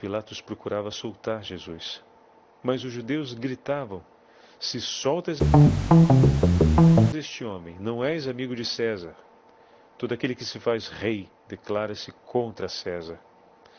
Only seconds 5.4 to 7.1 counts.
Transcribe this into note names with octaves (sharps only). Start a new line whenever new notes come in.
D2
D3
F#1
E3
C3
C#2
F2
D#2
E3
A2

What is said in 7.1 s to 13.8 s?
este homem, não és amigo de César. Todo aquele que se faz rei declara-se contra César.